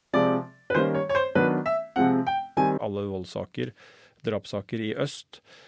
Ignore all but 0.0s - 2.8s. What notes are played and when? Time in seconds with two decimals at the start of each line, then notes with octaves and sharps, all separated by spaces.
0.13 C3 F3 G#3 C4 D5
0.70 B4
0.74 D#3 G3 A#3 C#4 C5
0.94 C#5
1.09 C#5
1.15 C5
1.35 D#3 F#3 B3 D4 B4
1.66 E5
1.96 C3 F3 G#3 C4 F#5
2.27 G5
2.57 D#3 G3 C4 G#5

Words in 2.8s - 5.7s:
alle voldssaker, drapssaker i øst.